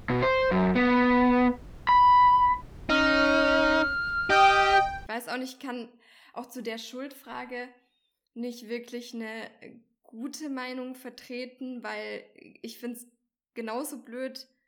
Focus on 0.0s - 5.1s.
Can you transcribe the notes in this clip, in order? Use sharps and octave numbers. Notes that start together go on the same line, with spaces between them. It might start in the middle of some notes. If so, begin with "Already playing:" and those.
B2
C5
F#2
B3
B5
C#4 D#4 F6
G4 D#5 G5